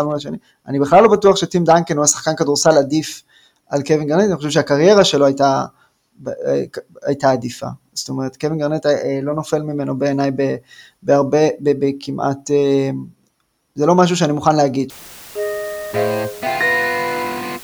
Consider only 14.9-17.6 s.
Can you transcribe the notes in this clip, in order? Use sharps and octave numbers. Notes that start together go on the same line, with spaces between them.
G#4 D#5
A2 G#4 C5 D#5 F5
B3 F4 E5 G5
B4 A#6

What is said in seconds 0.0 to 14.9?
מול השני, אני בכלל לא בטוח שטים דנקן הוא השחקן כדורסל עדיף על קווין גרנט, אני חושב שהקריירה שלו הייתה, אה, הייתה עדיפה. זאת אומרת, קווין גרנט אה, לא נופל ממנו בעיניי בהרבה, בכמעט, אה, זה לא משהו שאני מוכן להגיד